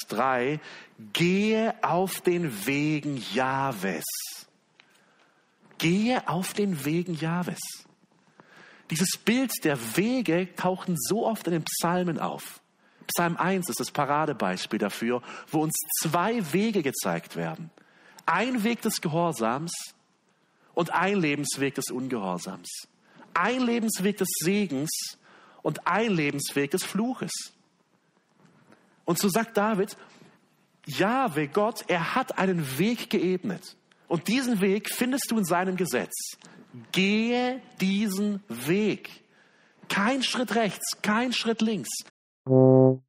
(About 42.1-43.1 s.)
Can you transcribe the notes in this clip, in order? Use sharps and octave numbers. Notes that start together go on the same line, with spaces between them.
C3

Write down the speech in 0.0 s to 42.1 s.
3, gehe auf den Wegen Jahwes. Gehe auf den Wegen Jahwes. Dieses Bild der Wege tauchen so oft in den Psalmen auf. Psalm 1 ist das Paradebeispiel dafür, wo uns zwei Wege gezeigt werden. Ein Weg des Gehorsams und ein Lebensweg des Ungehorsams. Ein Lebensweg des Segens und ein Lebensweg des Fluches. Und so sagt David, Jahwe Gott, er hat einen Weg geebnet. Und diesen Weg findest du in seinem Gesetz. Gehe diesen Weg. Kein Schritt rechts, kein Schritt links.